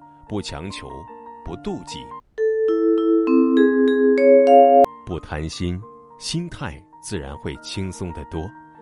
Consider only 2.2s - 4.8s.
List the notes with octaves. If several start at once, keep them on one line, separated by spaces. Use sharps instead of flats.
A4
E4
E4
C4
G#4
G#4
C#5
F5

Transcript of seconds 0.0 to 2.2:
不强求，不妒忌，